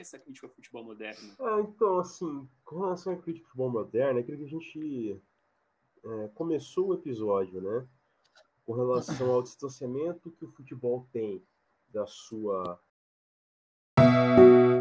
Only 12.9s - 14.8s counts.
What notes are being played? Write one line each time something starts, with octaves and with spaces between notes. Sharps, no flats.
B2 E5
F#4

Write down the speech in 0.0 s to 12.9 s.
é essa crítica ao futebol moderno? Ah, então, assim, com relação à crítica do futebol moderno, é aquilo que a gente é, começou o episódio, né? Com relação ao distanciamento que o futebol tem da sua